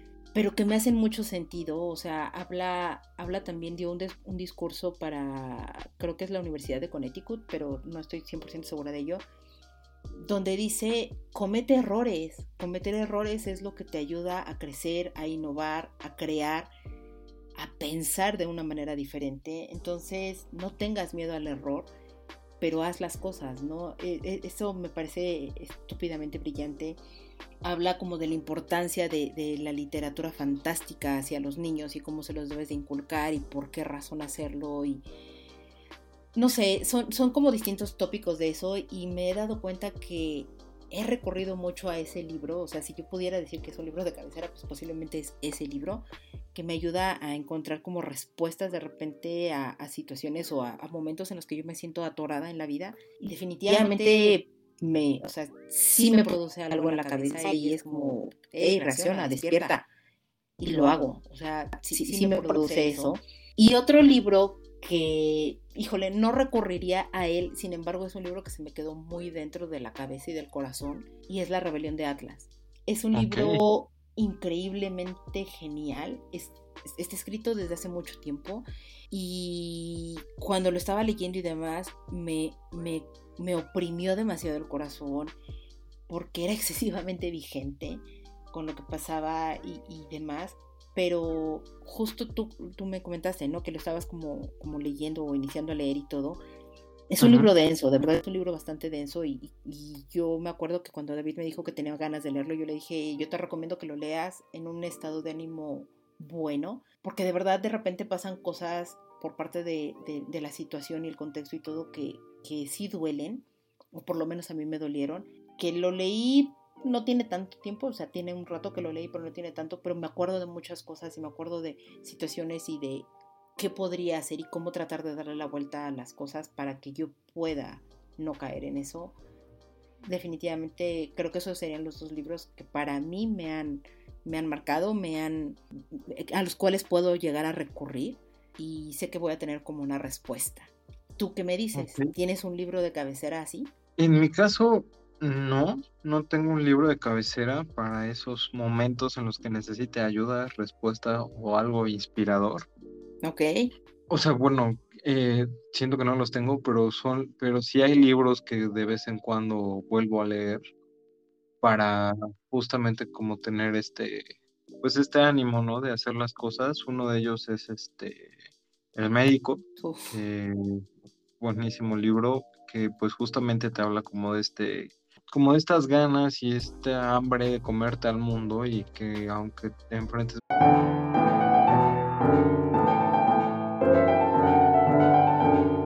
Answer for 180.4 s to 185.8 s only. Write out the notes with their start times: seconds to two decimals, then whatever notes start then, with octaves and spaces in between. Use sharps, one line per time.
180.50 F#5
180.60 E2 D3 G5
181.14 A2 E3 G5
181.27 G5
181.41 F#5
181.54 G5
181.67 E2 B2 A5
182.20 F#2 D3 G5
182.74 A2 E3 A5
182.87 G5
183.01 A5
183.13 G5
183.27 A2 E3 G5
183.81 F#2 E3 C5
183.95 E5
184.08 G5
184.21 A5
184.34 F#2 D3 A5
184.43 F#5
184.47 G5
184.61 F#5
184.74 E5
184.87 G2 D3 E5
185.00 F#5
185.14 G5
185.27 A5
185.40 F#2 D3 G5